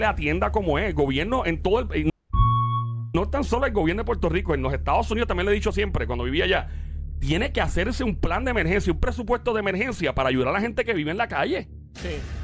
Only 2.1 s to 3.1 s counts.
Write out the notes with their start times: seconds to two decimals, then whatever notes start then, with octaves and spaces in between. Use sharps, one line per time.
2.33 A#2 C#6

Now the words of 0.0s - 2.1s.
le atienda como es. El gobierno en todo el,